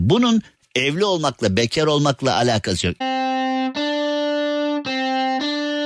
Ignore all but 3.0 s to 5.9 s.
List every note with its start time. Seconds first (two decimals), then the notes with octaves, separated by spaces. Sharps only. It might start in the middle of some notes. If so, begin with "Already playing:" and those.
Already playing: C4
3.76 D4
4.86 C4
5.41 D4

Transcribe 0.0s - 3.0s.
Bunun evli olmakla, bekar olmakla alakası yok.